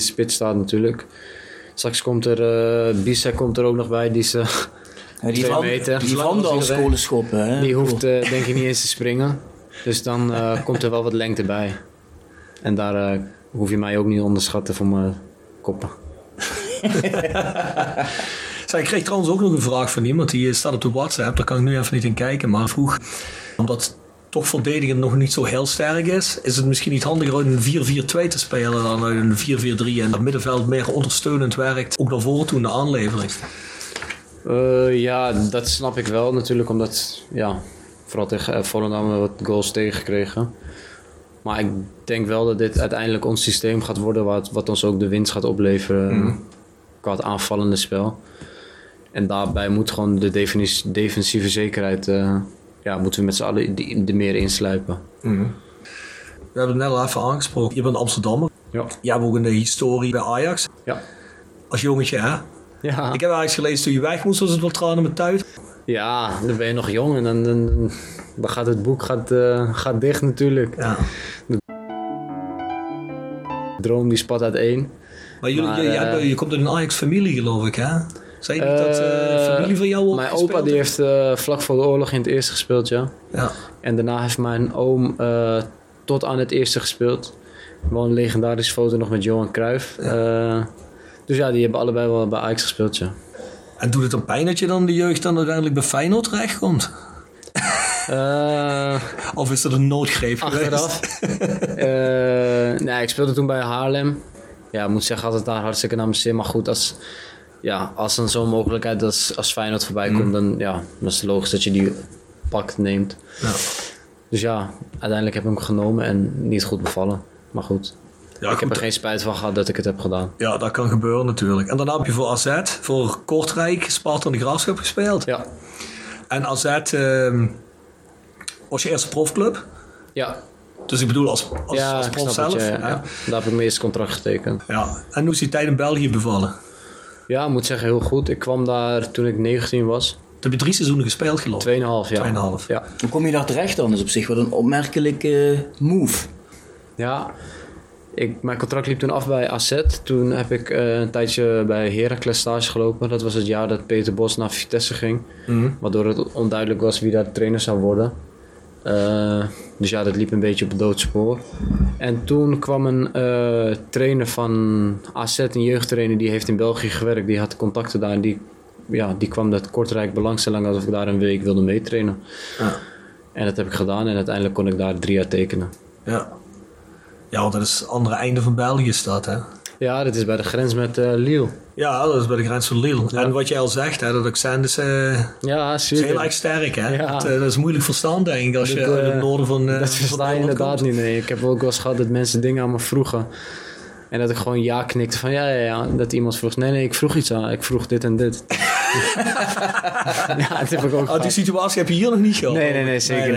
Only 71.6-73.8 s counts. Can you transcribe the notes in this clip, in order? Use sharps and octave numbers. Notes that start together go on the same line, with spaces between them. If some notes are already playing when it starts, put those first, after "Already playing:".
A3 E5
E4 F#5
D3
F#2
E4
F#5
E4 G5
D3
C4
D3
B5
C4 A5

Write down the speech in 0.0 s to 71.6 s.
spits staat natuurlijk. Straks komt er, eh Bisa komt er ook nog bij, die, ze, Ja, die twee van, meter. die van als kolenschoppen. Hè? die hoeft denk ik niet eens te springen. Dus dan komt er wel wat lengte bij. En daar hoef je mij ook niet onderschatten voor mijn koppen. Zij, ik kreeg trouwens ook nog een vraag van iemand die staat op de WhatsApp. Daar kan ik nu even niet in kijken. Maar vroeg, omdat toch verdedigen nog niet zo heel sterk is, is het misschien niet handiger uit een 4-4-2 te spelen dan uit een 4-4-3 en dat middenveld meer ondersteunend werkt, ook naar voren toe in de aanlevering. Eh, ja, dat snap ik wel natuurlijk, omdat ja, vooral tegen uh, Volendam wat goals tegengekregen. Maar ik denk wel dat dit uiteindelijk ons systeem gaat worden wat, wat ons ook de winst gaat opleveren Mhm. qua het aanvallende spel. En daarbij moet gewoon de defensieve zekerheid, eh, ja, moeten we met z'n allen er meer insluipen. We hebben het net al even aangesproken. Je bent Amsterdammer. Ja. Je hebt ook een historie bij Ajax. Ja. Als jongetje, hè? Ja. Ik heb Ajax gelezen toen je weg moest, was het wel tranen met thuis. ja, dan ben je nog jong en dan, dan, dan gaat het boek gaat, eh, gaat dicht natuurlijk. Ja. De